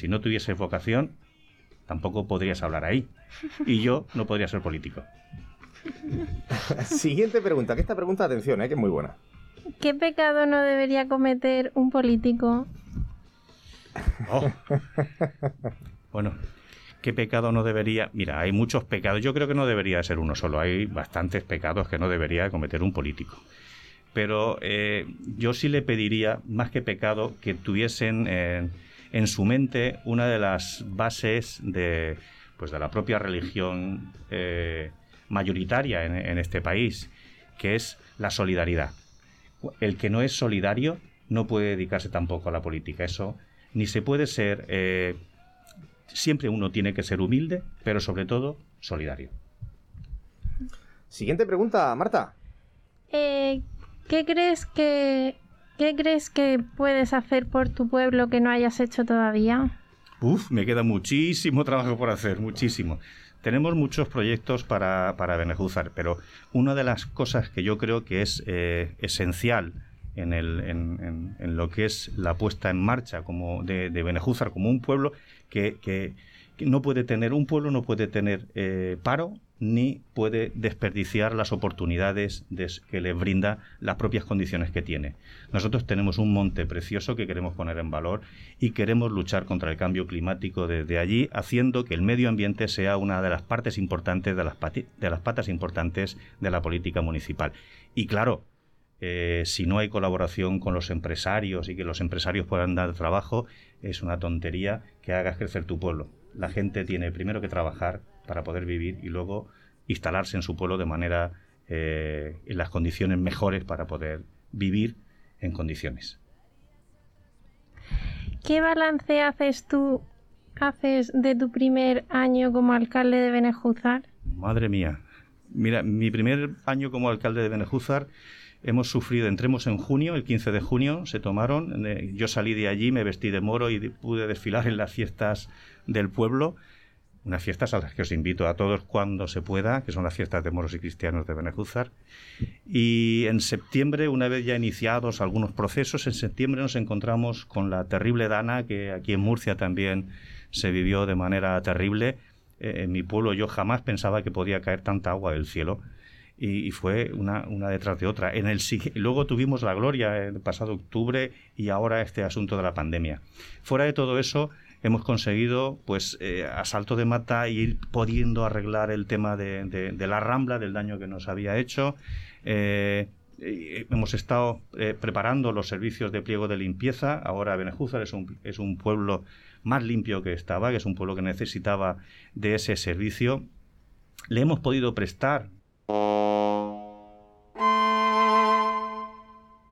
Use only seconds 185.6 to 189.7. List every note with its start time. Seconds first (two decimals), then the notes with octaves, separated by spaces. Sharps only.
185.90 G#2
187.58 A3 C6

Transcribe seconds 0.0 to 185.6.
si no tuvieses vocación, tampoco podrías hablar ahí. Y yo no podría ser político. Siguiente pregunta, que esta pregunta, atención, eh, que es muy buena. ¿Qué pecado no debería cometer un político? Oh. Bueno, ¿qué pecado no debería? Mira, hay muchos pecados. Yo creo que no debería ser uno solo. Hay bastantes pecados que no debería cometer un político. Pero eh, yo sí le pediría, más que pecado, que tuviesen en su mente una de las bases de, pues de la propia religión eh, mayoritaria en, este país, que es la solidaridad. El que no es solidario no puede dedicarse tampoco a la política. Eso ni se puede ser. Eh, siempre uno tiene que ser humilde, pero sobre todo solidario. Siguiente pregunta, Marta. Eh, ¿Qué crees que qué crees que puedes hacer por tu pueblo que no hayas hecho todavía? Uf, me queda muchísimo trabajo por hacer, muchísimo. Tenemos muchos proyectos para, para Benejúzar, pero una de las cosas que yo creo que es eh, esencial en, el, en, en, lo que es la puesta en marcha como de, de Benejúzar como un pueblo que, no puede tener, un pueblo no puede tener eh, paro ni puede desperdiciar las oportunidades que le brinda las propias condiciones que tiene. Nosotros tenemos un monte precioso que queremos poner en valor y queremos luchar contra el cambio climático desde allí, haciendo que el medio ambiente sea una de las partes importantes, de las, de las patas importantes de la política municipal. Y claro, eh, si no hay colaboración con los empresarios y que los empresarios puedan dar trabajo, es una tontería que hagas crecer tu pueblo. La gente tiene primero que trabajar para poder vivir y luego instalarse en su pueblo de manera eh, en las condiciones mejores para poder vivir en condiciones. ¿Qué balance haces tú haces de tu primer año como alcalde de Benejúzar? Madre mía. Mira, mi primer año como alcalde de Benejúzar hemos sufrido, entremos en junio, el 15 de junio se tomaron, eh, yo salí de allí, me vestí de moro y pude desfilar en las fiestas del pueblo unas fiestas a las que os invito a todos cuando se pueda, que son las fiestas de moros y cristianos de Benejúzar. Y en septiembre, una vez ya iniciados algunos procesos, en septiembre nos encontramos con la terrible Dana, que aquí en Murcia también se vivió de manera terrible. Eh, en mi pueblo yo jamás pensaba que podía caer tanta agua del cielo. Y, fue una, detrás de otra. En el, luego tuvimos la gloria el pasado octubre y ahora este asunto de la pandemia. Fuera de todo eso, hemos conseguido, pues, eh, a salto de mata, ir pudiendo arreglar el tema de, la rambla, del daño que nos había hecho. Eh, hemos estado eh, preparando los servicios de pliego de limpieza. Ahora Benejúzar es un, es un pueblo más limpio que estaba, que es un pueblo que necesitaba de ese servicio. Le hemos podido prestar